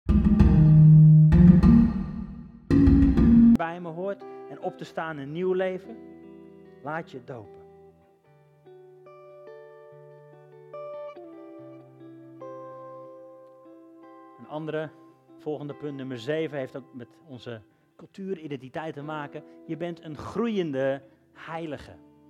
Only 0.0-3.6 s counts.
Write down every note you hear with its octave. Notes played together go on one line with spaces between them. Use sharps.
G#3
G3
D#3
F3
G3
A#3
C#4
C#4
C4
A#3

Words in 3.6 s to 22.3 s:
bij me hoort? En op te staan in een nieuw leven? Laat je dopen. Een andere, volgende punt, nummer 7, heeft ook met onze cultuuridentiteit te maken. Je bent een groeiende heilige.